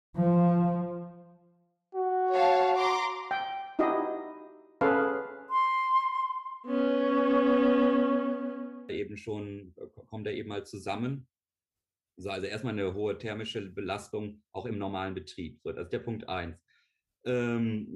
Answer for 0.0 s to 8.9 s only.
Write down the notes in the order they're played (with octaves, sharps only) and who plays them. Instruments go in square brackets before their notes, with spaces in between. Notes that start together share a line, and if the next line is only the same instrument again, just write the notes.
[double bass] F3
[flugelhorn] F#4
[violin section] C#5 F5 A5
A#5 C6 D6
[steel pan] G5
D#4 E4 F#4 G4 D#5
C#4 G#4 A4 B4 F5
[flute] C6
[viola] B3 C#4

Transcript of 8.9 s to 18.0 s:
eben schon, kommen da eben mal zusammen. So, also erstmal eine hohe thermische Belastung auch im normalen Betrieb. So, das ist der Punkt eins. Ähm,